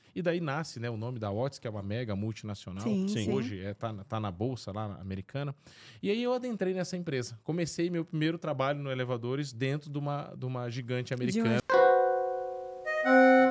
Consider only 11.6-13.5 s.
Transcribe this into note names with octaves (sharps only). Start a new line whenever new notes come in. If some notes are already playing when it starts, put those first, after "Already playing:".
F#4 B4 C5
D#5
C4 F#5